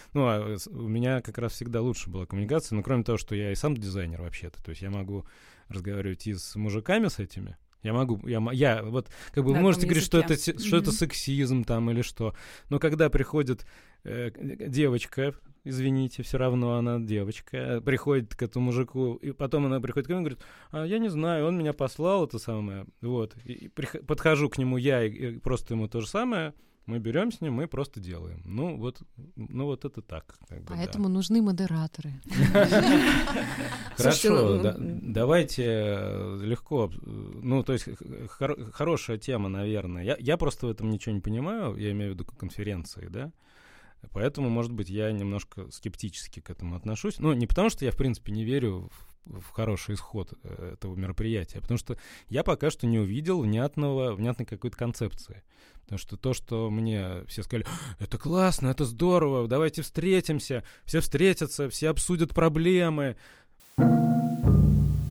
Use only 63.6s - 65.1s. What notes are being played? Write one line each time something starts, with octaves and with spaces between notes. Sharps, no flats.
C3 D#3 A#3 B3 E4 F5
C2 G2 B2 D3 F#3 G#3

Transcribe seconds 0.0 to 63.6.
ну, а у меня как раз всегда лучше была коммуникация, но кроме того, что я и сам дизайнер вообще-то, то есть я могу разговаривать и с мужиками с этими, я могу, я, я вот, как бы, вы можете говорить, что это, что mm-hmm. это сексизм там или что. Но когда приходит э, девочка, извините, все равно она девочка, приходит к этому мужику, и потом она приходит к нему и говорит, а я не знаю, он меня послал, это самое, вот. И, и подхожу к нему я и, и просто ему то же самое, мы берем с ним, мы просто делаем. Ну вот, ну вот это так. Как бы, Поэтому да. нужны модераторы. Хорошо, ну, давайте э, легко. Ну то есть хорошая тема, наверное. Я просто в этом ничего не понимаю. Я имею в виду конференции, да. Поэтому, может быть, я немножко скептически к этому отношусь. Ну, не потому, что я, в принципе, не верю в, в хороший исход э, этого мероприятия, потому что я пока что не увидел внятного, внятной какой-то концепции. Потому что то, что мне все сказали, это классно, это здорово, давайте встретимся, все встретятся, все обсудят проблемы,